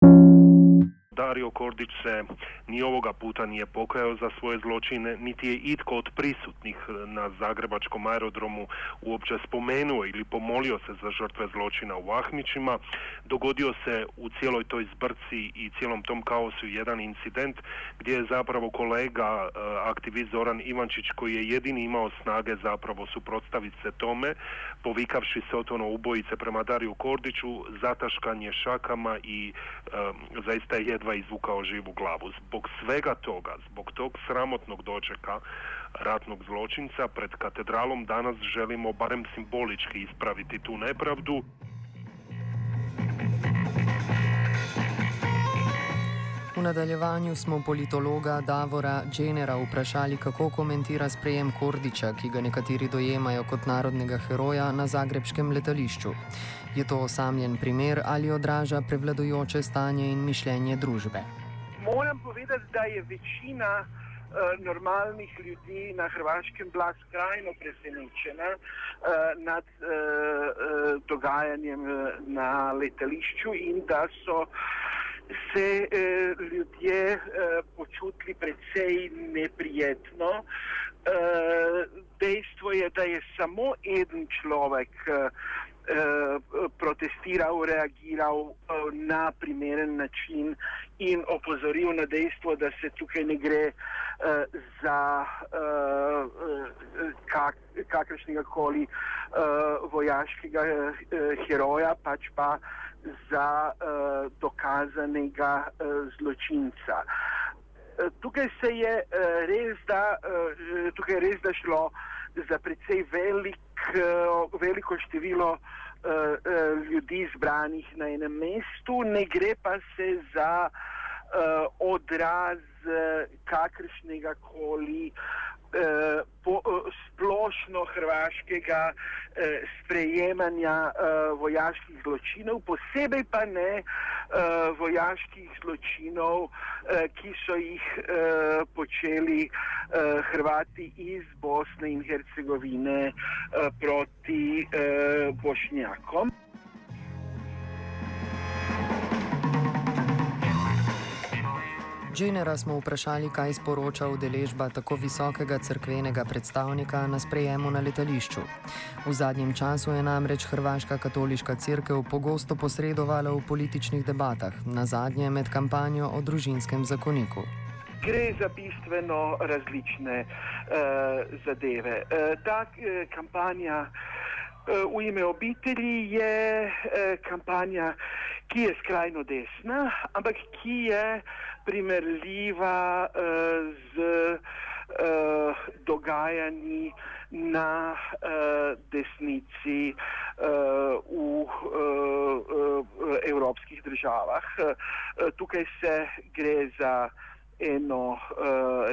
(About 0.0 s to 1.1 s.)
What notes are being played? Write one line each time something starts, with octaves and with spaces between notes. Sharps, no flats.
F3 C#4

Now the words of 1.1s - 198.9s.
Dario Kordić se ni ovoga puta nije pokajao za svoje zločine, niti je itko od prisutnih na zagrebačkom aerodromu uopće spomenuo ili pomolio se za žrtve zločina u Ahmiću Dogodio se u cijeloj toj zbrci i cijelom tom kaosu jedan incident gdje je zapravo kolega e, aktivist Zoran Ivančić koji je jedini imao snage zapravo suprotstaviti se tome povikavši se od ono ubojice prema Dariju Kordiću zataškan je šakama i e, zaista je jedva izvukao živu glavu. Zbog svega toga, zbog tog sramotnog dočeka ratnog zločinca pred katedralom danas želimo barem simbolički ispraviti tu nepravdu. Nadaljevanju smo politologa Davora Dženera vprašali, kako komentira sprejem Kordiča, ki ga nekateri dojemajo kot narodnega heroja na zagrebskem letališču. Je to osamljen primer ali odraža prevladujoče stanje in mišljenje družbe? Moram povedati, da je večina uh, normalnih ljudi na Hrvaškem bila skrajno presenečena uh, nad uh, uh, dogajanjem na letališču in da so se eh, ljudje eh, počutili precej neprijetno. Eh, dejstvo je, da je samo en človek eh, protestiral, reagiral na primeren način in opozoril na dejstvo, da se tukaj ne gre za kak, kakršnega koli vojaškega heroja, pač pa za dokazanega zločinca. Tukaj se je res, da, tukaj je res da šlo za precej velik, veliko število ljudi zbranih na enem mestu, ne gre pa se za odraz kakršnega koli Eh, po, eh, splošno hrvaškega eh, sprejemanja eh, vojaških zločinov, posebej pa ne eh, vojaških zločinov, eh, ki so jih eh, počeli eh, Hrvati iz Bosne in Hercegovine eh, proti eh, Bošnjakom. Dženera smo vprašali, kaj sporoča udeležba tako visokega crkvenega predstavnika na sprejemu na letališču. V zadnjem času je namreč Hrvaška katoliška crkva pogosto posredovala v političnih debatah, na zadnje med kampanjo o družinskem zakoniku. Gre za bistveno različne uh, zadeve. Uh, ta uh, kampanja uh, v ime obitelji je uh, kampanja, ki je skrajno desna, ampak ki je primerljiva uh, z uh, dogajanji na uh, desnici uh, v uh, uh, evropskih državah. Uh, tukaj se gre za eno uh,